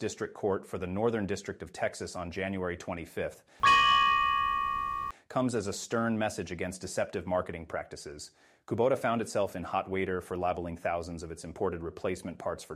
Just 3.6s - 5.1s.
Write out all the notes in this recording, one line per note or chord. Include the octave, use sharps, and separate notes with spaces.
C#6 D6 G#6 A#6 D#7 F#7